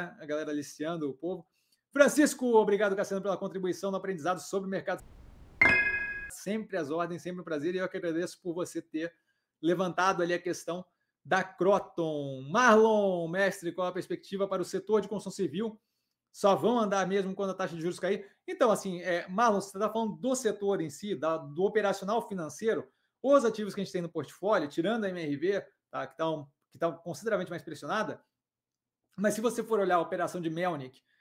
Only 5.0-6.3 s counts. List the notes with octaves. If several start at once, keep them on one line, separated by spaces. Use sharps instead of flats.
G#6 C7 D#7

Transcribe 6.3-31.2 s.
Sempre as ordens, sempre um prazer. E eu que agradeço por você ter levantado ali a questão da Croton. Marlon, mestre, qual a perspectiva para o setor de construção civil? Só vão andar mesmo quando a taxa de juros cair? Então, assim, é, Marlon, você está falando do setor em si, da, do operacional financeiro. os ativos que a gente tem no portfólio, tirando a MRV, tá, que está um, tá consideravelmente mais pressionada, mas se você for olhar a operação de Melnick